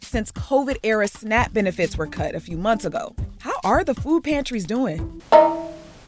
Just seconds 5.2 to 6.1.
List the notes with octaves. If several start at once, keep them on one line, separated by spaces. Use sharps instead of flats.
E3 D#4 E4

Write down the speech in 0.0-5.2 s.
since COVID era SNAP benefits were cut a few months ago. How are the food pantries doing?